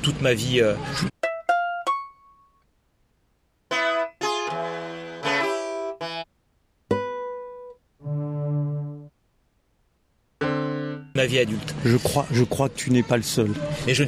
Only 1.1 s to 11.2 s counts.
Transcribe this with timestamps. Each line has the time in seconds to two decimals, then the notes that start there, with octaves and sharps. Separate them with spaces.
1.23 E5
1.49 F5
1.87 C#6
3.71 B3 E4
4.21 F4 G#4
4.47 E2 A#2
5.23 C#3 A3 B3
5.40 E4 G4
6.01 E3
6.91 B4
8.03 D3
10.41 D3 C4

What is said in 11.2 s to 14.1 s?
ma vie adulte. Je crois, je crois que tu n'es pas le seul. Et je ne